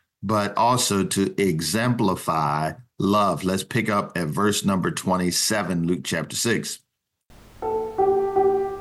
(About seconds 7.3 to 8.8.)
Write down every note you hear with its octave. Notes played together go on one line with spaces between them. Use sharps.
A4
G4
G4